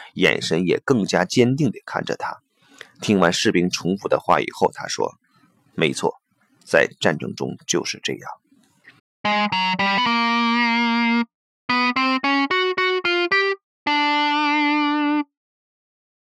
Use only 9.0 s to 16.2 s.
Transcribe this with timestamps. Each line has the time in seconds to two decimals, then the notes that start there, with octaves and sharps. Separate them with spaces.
9.25 G#3
9.52 F#3
9.79 G3
9.98 B3
10.06 A#3
11.70 B3
11.96 C4
12.24 C#4
12.51 F#4
12.78 F#4
13.05 F4
13.32 G4
13.87 D4